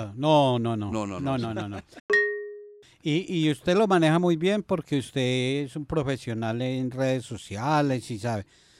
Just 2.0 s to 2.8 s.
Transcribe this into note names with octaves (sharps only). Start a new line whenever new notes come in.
G#4 A#6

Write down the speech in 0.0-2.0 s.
Jorge? No, no, no. No, no, no, no. no, no, no.